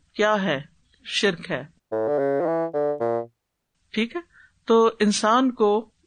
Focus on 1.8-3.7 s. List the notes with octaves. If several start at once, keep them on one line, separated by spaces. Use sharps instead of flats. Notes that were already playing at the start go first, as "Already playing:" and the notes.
A2
D3
C#3
F3
E3
D3
A#2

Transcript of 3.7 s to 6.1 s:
ٹھیک ہے؟ تو انسان کو